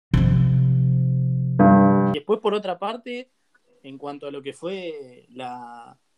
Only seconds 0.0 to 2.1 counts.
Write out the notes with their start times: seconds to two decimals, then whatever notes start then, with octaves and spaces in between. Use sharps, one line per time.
0.14 C3 F3
1.59 G2